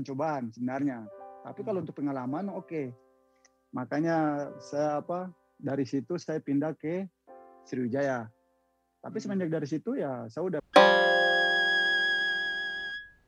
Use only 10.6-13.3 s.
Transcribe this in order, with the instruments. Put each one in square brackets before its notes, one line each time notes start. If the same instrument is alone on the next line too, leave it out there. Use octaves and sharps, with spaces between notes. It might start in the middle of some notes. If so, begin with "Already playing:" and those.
[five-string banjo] F3 G3 [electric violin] G#6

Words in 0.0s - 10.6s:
dan cobaan sebenarnya. Tapi kalau untuk pengalaman oke. Okay. Makanya saya apa dari situ saya pindah ke Sriwijaya. Tapi hmm. semenjak dari situ ya saya udah